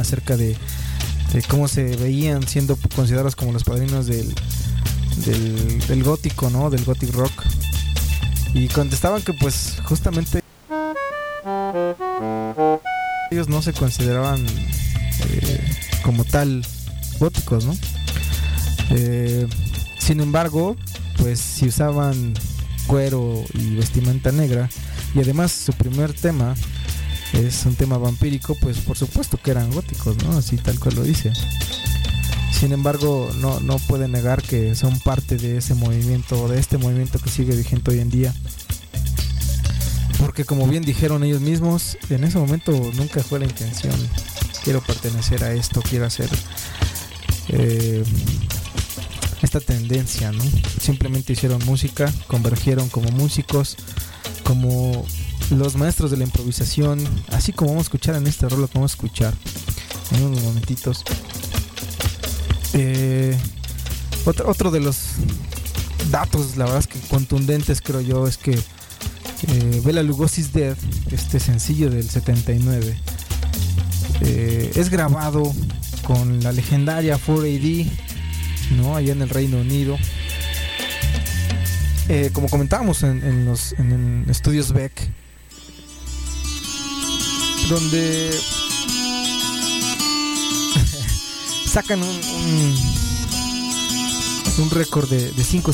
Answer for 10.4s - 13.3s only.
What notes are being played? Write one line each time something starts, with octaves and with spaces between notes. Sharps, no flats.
D#4
C#5
D5
G3
F3
F#4
A2
D#3
F#5